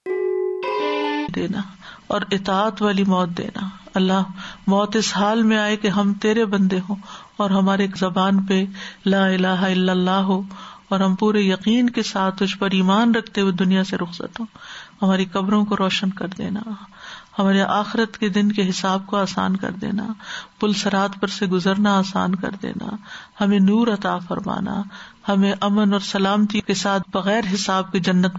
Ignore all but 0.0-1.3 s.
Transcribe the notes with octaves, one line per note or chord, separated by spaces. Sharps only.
F#4 G#4
G#4 C5 B5
D4
A5